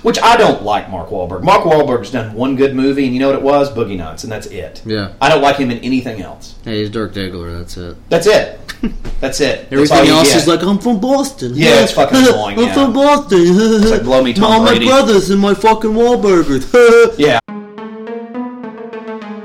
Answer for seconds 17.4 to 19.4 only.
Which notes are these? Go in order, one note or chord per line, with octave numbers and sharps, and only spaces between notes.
G#3
A3
A#3
B3
A3
A#3
A3
A3
G#3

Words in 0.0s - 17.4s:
which I don't like. Mark Wahlberg. Mark Wahlberg's done one good movie, and you know what it was? Boogie Nights, and that's it. Yeah. I don't like him in anything else. Hey, he's Dirk Diggler. That's it. That's it. That's it. That's Everything you else is like, I'm from Boston. Yeah, it's fucking annoying, I'm yeah. from Boston. like, blow me Tom All my brothers and my fucking Wahlburgers. yeah,